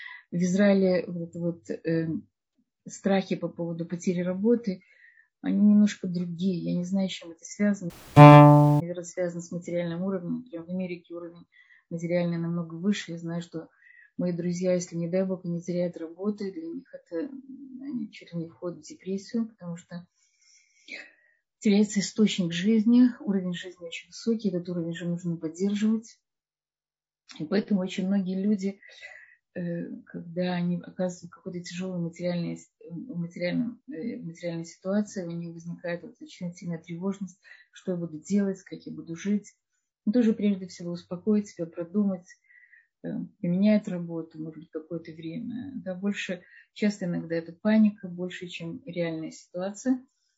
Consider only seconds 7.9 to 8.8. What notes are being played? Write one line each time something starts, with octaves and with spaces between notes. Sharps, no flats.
D3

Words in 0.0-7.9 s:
в Израиле вот, вот э, страхи по поводу потери работы, они немножко другие. Я не знаю, с чем это связано.